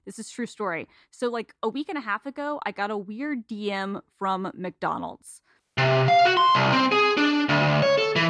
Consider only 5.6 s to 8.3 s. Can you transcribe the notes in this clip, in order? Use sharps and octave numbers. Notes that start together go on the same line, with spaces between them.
C3
F5
F#4
C6
C2
C4
G#4
D4
D2
C#5
A4
E3